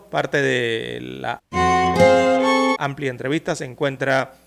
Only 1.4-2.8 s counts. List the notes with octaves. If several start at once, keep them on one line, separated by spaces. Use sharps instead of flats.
F2 F#4 C6
C4 G#4 C5 F5
A4 C#6